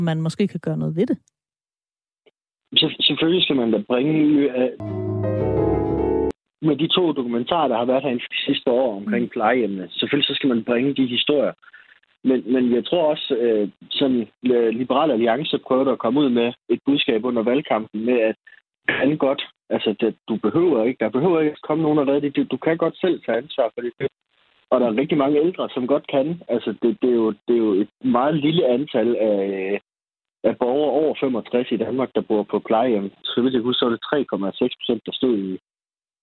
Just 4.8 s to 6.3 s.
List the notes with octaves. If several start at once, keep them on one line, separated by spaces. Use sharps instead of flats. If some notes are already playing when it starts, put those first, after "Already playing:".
Already playing: G#2 E5
F#3
G#2
F#3 C5 D#5
C#2 F#4 A4
C#2 E4 G#4
F#4
C#3 E4 G#4
C#2
F#4 A4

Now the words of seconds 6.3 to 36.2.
med de to dokumentarer, der har været her de sidste år omkring mm. plejehjemmene. Selvfølgelig så skal man bringe de historier. Men, men jeg tror også, øh, som Liberale Alliance prøvede at komme ud med et budskab under valgkampen med, at kan godt Altså, det, du behøver ikke, der behøver ikke komme nogen og redde det. Du kan godt selv tage ansvar for det. Og der er rigtig mange ældre, som godt kan. Altså, det, det, er, jo, det er jo et meget lille antal af, af borgere over 65 i Danmark, der bor på plejehjem. Så vidt jeg husker, så er det 3,6 procent, der stod i,